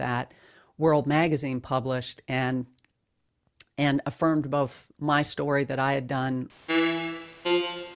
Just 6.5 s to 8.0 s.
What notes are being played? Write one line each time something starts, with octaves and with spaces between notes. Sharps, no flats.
E3
F3